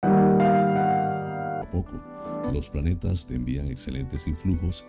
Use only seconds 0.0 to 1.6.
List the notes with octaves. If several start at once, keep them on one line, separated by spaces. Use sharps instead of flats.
D#3 G3 A#3 F#5
F5
F#5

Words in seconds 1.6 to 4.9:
a poco. Los planetas te envían excelentes influjos